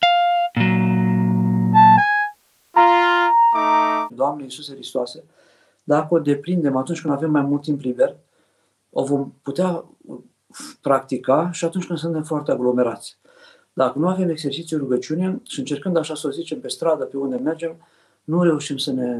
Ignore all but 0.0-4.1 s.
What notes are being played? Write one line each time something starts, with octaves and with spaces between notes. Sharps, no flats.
F5
A#2 F#3
A5
G#5
F4 A#5
A3 D#4 D6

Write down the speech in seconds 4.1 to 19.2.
Doamne Iisuse Hristoase, dacă o deprindem atunci când avem mai mult timp liber, o vom putea practica și atunci când suntem foarte aglomerați. Dacă nu avem exercițiu rugăciune și încercând așa să o zicem pe stradă, pe unde mergem, nu reușim să ne,